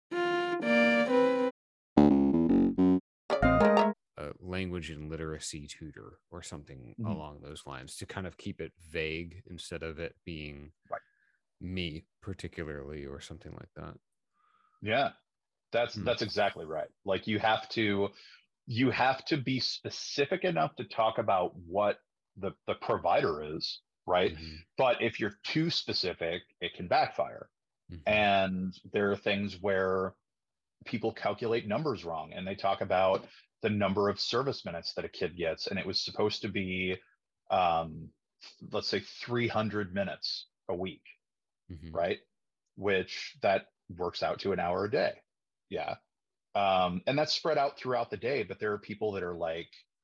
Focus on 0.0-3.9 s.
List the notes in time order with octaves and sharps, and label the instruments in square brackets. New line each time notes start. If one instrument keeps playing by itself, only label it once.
[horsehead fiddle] F4
A#3 D5
C4 B4
[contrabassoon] D2
C#2
E2
F#1
F#2
[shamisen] C#3 C#4 D5
[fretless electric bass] A1 C4 [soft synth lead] D#5 [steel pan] F5
[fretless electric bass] G#3 [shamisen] A3 C#4 [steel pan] A#4
[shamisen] A3 E5 A#5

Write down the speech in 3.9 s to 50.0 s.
a language and literacy tutor or something Mhm. along those lines to kind of keep it vague instead of it being Right. me particularly or something like that yeah, that's Hmm. that's exactly right. Like you have to you have to be specific enough to talk about what the the provider is, right? Mhm. But if you're too specific, it can backfire. Mhm. and there are things where people calculate numbers wrong and they talk about the number of service minutes that a kid gets and it was supposed to be um, let's say 300 minutes a week Mhm. right which that works out to an hour a day yeah um, and that's spread out throughout the day but there are people that are like